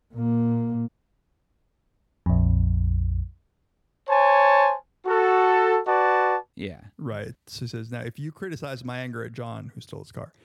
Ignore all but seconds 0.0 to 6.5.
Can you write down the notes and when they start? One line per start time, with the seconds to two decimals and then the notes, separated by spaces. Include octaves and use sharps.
0.14 A#2 A#3
2.26 A#1 F2
4.09 C5 C#5 G#5 A5
5.06 F#4 A4
5.87 F#4 B4 D5 A5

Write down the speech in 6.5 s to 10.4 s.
Yeah. Right. So it says, now, if you criticize my anger at John, who stole his car,